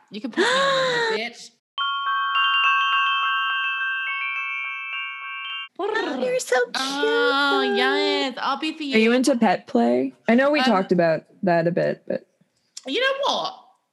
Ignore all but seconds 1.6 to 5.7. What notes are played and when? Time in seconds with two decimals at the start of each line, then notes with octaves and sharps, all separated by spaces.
1.78 C#6 F6 G7
2.06 C#6 E6 G6
2.35 C#6 E6 G6 F7
2.44 G7
2.54 F7
2.64 C#6 E6 G6 E7
2.81 G7
2.93 C#6 E6 G6 F7
3.06 G7
3.21 C#6 E6 G6
3.50 C#6 E6 G6 F7
3.64 E7
3.78 C#6 E6 G6
4.07 C#6 E6 G6 C#7
4.21 D7
4.36 C#6 E6 G6 E7
4.64 C#6 E6 G6
4.93 C#6 E6 G6 F7
5.21 C#6 E6 G6
5.45 G7
5.50 E6 G6 F7